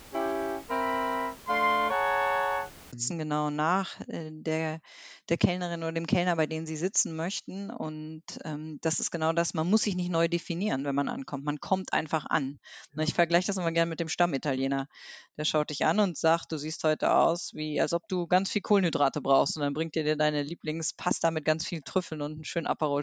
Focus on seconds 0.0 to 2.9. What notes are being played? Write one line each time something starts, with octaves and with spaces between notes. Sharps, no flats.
C#4 E4 G4
C4 A#4 E5 B5
A3 D4 F5 C6
G#4 C#5 F#5 A5 A#5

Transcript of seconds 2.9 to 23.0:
sitzen, mhm. genau nach äh, der, der Kellnerin oder dem Kellner, bei denen sie sitzen möchten. Und ähm, das ist genau das, man muss sich nicht neu definieren, wenn man ankommt. Man kommt einfach an. Ja. Ich vergleiche das immer gerne mit dem Stammitaliener. Der schaut dich an und sagt, du siehst heute aus, wie als ob du ganz viel Kohlenhydrate brauchst. Und dann bringt dir dir deine Lieblingspasta mit ganz viel Trüffeln und einen schönen Aperol